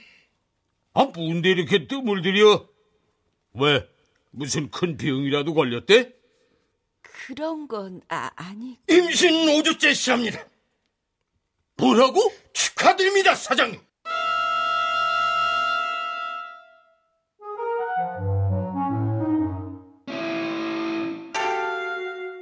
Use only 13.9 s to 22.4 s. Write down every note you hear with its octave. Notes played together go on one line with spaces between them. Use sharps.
E5 F5
G#4
A#4
F#5
F3
G2
F#3
C#4
A2
D#4
F#2
C#4 E4
F#4 G4 A4 F5